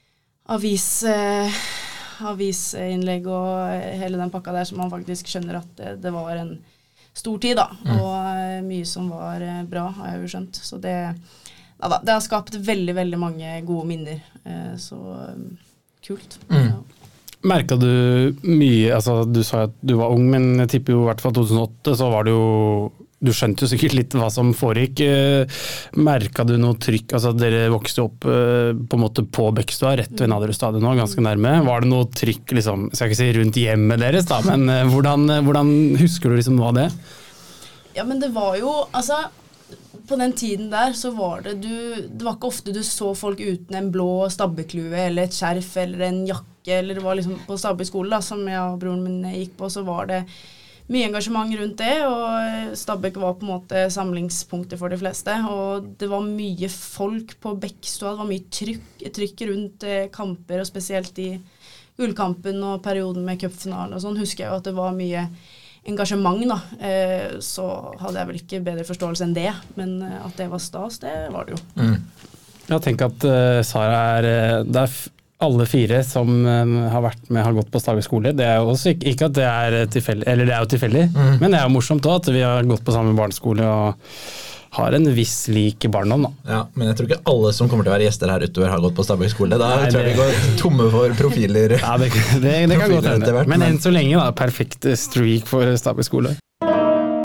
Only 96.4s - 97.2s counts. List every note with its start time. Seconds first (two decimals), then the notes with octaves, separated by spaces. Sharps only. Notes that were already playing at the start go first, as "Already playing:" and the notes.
96.62 E4
96.67 D#4
96.73 A#3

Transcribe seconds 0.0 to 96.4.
avis... Eh, avisinnlegg og hele den pakka der, så man faktisk skjønner at det, det var en stor tid, da. Og eh, mye som var eh, bra, har jeg jo skjønt. Så det, da, det har skapt veldig, veldig mange gode minner. Eh, så eh, kult. Mm. Ja. Merka du mye altså Du sa at du var ung, men jeg tipper jo i hvert fall 2008 så var det jo Du skjønte jo sikkert litt hva som foregikk. Merka du noe trykk altså Dere vokste opp eh, på en måte på Bekkestua, rett ved Naderud stadion nå, ganske nærme. Var det noe trykk liksom, skal ikke si rundt hjemmet deres, da, men eh, hvordan, hvordan husker du liksom noe av det? Ja, men det var jo Altså, på den tiden der så var det du Det var ikke ofte du så folk uten en blå stabbeklue eller et skjerf eller en jakke, eller det var liksom på Stabby skole, da, som jeg og broren min gikk på, så var det mye engasjement rundt det, og Stabæk var på en måte samlingspunktet for de fleste. Og det var mye folk på Bekkstua, det var mye trykk, trykk rundt eh, kamper, og spesielt i gullkampen og perioden med cupfinalen og sånn, husker jeg jo at det var mye engasjement, da. Eh, så hadde jeg vel ikke bedre forståelse enn det, men eh, at det var stas, det var det jo. Mm. Ja, tenk at uh, Sara er Det er alle fire som um, har vært med, har gått på Stavik skole. Det er jo også ikke, at det er tilfeldig, eller det er jo tilfeldig, Mm. men det er jo morsomt òg at vi har gått på samme barneskole og har en viss lik barndom, da. Ja, Men jeg tror ikke alle som kommer til å være gjester her utover, har gått på Stabæk skole. Da Nei, tror jeg det- vi går tomme for profiler. Ja, det, det, det kan godt hende. Men men- enn så lenge, da. Perfekt streak for Stabæk skole.